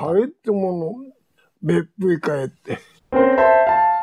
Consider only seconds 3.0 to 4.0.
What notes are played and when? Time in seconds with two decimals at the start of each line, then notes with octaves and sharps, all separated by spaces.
3.12 C4 C#4 A#4 C5
3.38 C5 E5 A5
3.67 F5 A5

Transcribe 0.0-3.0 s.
帰ってもの、別府へ帰って、